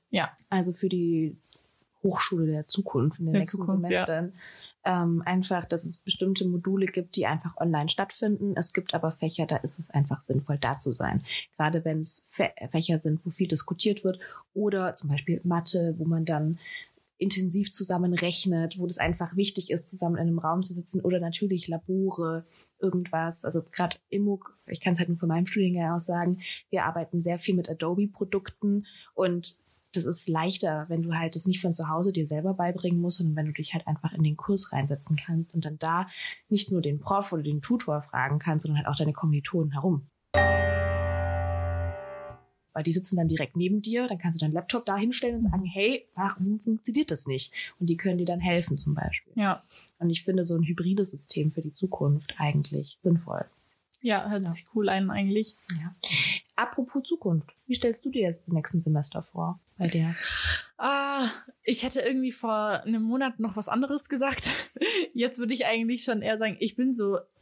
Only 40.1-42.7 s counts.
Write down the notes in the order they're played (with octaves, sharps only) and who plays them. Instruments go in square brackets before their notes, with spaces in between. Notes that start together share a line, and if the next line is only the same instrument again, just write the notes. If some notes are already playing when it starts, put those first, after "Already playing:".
[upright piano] C2 G#3 G5 [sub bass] F2 [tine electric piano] D5 A#6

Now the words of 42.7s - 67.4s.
Weil die sitzen dann direkt neben dir, dann kannst du deinen Laptop da hinstellen und sagen, mhm. hey, warum funktioniert das nicht? Und die können dir dann helfen zum Beispiel. Ja. Und ich finde so ein hybrides System für die Zukunft eigentlich sinnvoll. Ja, hört ja. sich cool ein eigentlich. Ja. Apropos Zukunft, wie stellst du dir jetzt die nächsten Semester vor bei der? Ah, ich hätte irgendwie vor einem Monat noch was anderes gesagt. Jetzt würde ich eigentlich schon eher sagen, ich bin so